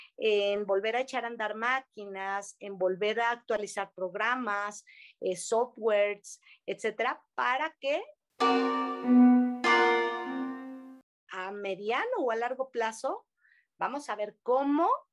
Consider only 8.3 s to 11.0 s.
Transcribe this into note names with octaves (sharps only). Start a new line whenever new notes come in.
C4 F#4 A#4 D5
B3
A#3 F4 A#4 D5 F#5
C4